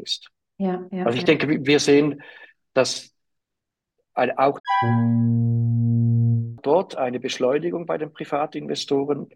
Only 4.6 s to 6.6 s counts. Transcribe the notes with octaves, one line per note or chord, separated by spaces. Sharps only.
G5 B5 G#6
A#2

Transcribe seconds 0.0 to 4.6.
ist. Ja, ja, also ich ja. denke, wir sehen, dass auch